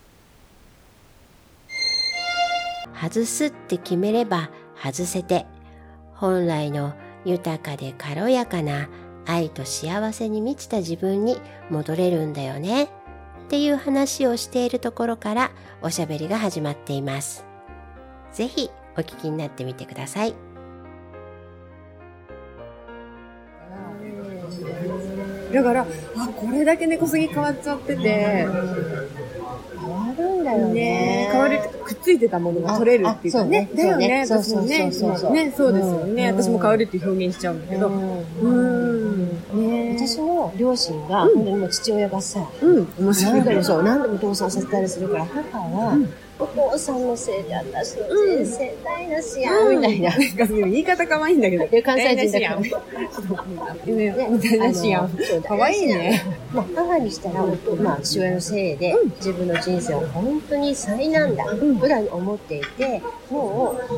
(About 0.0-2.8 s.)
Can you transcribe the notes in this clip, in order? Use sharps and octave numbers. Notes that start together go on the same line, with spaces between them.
C7
F5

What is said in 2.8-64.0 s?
外すって決めれば外せて本来の豊かで軽やかな愛と幸せに満ちた自分に戻れるんだよねっていう話をしているところからおしゃべりが始まっています。ぜひお聞きになってみてください。だから、あ、これだけ根こそぎ変わっちゃってて、わるんだよね。ね変わるくっついてたものが取れるっていうかね。だよね。そう私もね。そうね、そうですよね。うん私も変わるっていう表現しちゃうんだけど。ううんん。ね私の両親が、うん本当にもう父親がさ、うん。面白い。何度もそう、何度も倒産させたりするから、母は、お父さんのせいで私の人生台無しや、みたいな。なんか言い方可愛いんだけど。で関西人だからね。みたいなしやん。可愛いね。まあ、母にしたら、まあ、父親のせいで、自分の人生を本当に災難だ、普段思っていて、も